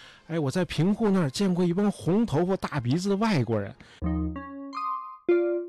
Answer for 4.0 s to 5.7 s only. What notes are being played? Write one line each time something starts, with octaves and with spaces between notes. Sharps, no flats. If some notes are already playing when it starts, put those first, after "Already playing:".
D#2 F3 D#4
C#4
C6 D6 D#6
F4 D5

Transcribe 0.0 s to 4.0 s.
哎，我在平户那儿见过一帮红头发、大鼻子的外国人。